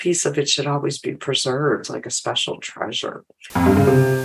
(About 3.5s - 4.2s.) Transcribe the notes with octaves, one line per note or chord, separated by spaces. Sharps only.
F2
G2
C#3
C3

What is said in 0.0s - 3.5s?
piece of it should always be preserved like a special treasure.